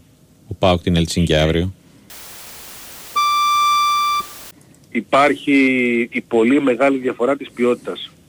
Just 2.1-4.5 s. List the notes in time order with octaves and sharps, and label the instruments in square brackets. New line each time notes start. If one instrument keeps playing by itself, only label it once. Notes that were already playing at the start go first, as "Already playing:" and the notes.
[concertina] D6